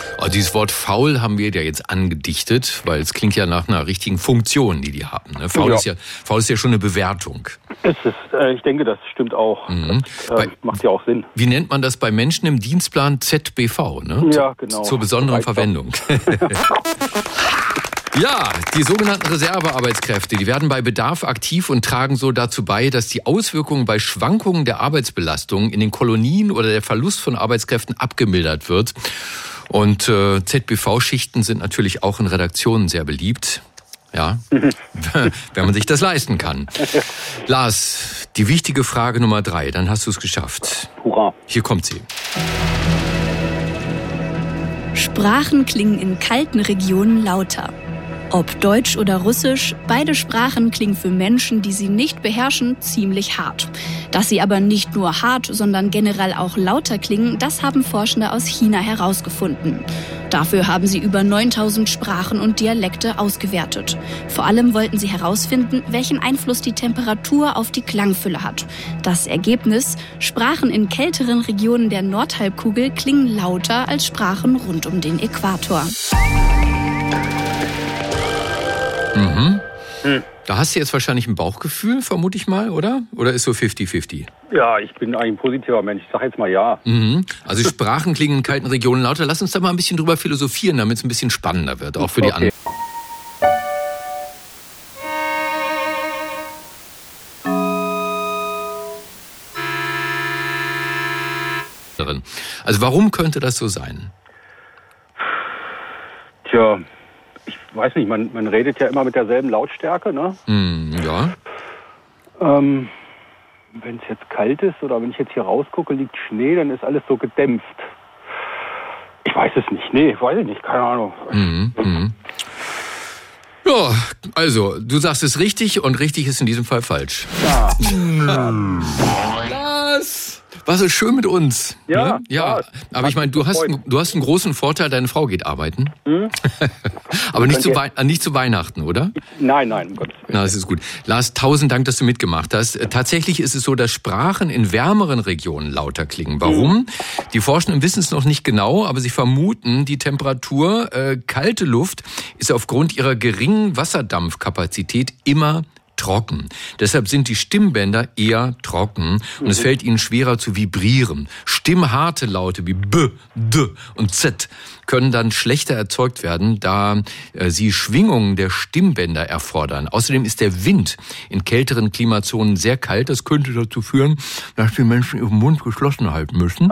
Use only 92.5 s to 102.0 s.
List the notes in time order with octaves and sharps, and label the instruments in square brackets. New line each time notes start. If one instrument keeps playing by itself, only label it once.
[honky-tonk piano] A#5
D5 F#5
[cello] D#4 C#5
[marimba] F#3 C#4 [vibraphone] G#4 E5 B5 [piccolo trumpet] D#6
[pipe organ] C#3 E4 F4 E6 A6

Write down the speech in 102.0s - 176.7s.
anderen. Also warum könnte das so sein? Tja, ich weiß nicht, man, man redet ja immer mit derselben Lautstärke, ne? Mhm, ja. Ähm, wenn es jetzt kalt ist oder wenn ich jetzt hier rausgucke, liegt Schnee, dann ist alles so gedämpft. Ich weiß es nicht. Nee, weiß ich nicht. Keine Ahnung. Mhm. Mhm. Ja, also, du sagst es richtig und richtig ist in diesem Fall falsch. Ja. Lars! War so schön mit uns. Ja, ne? ja. Aber ich meine, du hast, du hast einen großen Vorteil, deine Frau geht arbeiten. Aber nicht zu, nicht zu Weihnachten, oder? Nein, nein, um Gottes Willen. Na, das ist gut. Lars, tausend Dank, dass du mitgemacht hast. Äh, Tatsächlich ist es so, dass Sprachen in wärmeren Regionen lauter klingen. Warum? Die Forschenden wissen es noch nicht genau, aber sie vermuten, die Temperatur, äh, kalte Luft ist aufgrund ihrer geringen Wasserdampfkapazität immer trocken. Deshalb sind die Stimmbänder eher trocken und es fällt ihnen schwerer zu vibrieren. Stimmharte Laute wie B, D und Z können dann schlechter erzeugt werden, da äh, sie Schwingungen der Stimmbänder erfordern. Außerdem ist der Wind in kälteren Klimazonen sehr kalt. Das könnte dazu führen, dass die Menschen ihren Mund geschlossen halten müssen.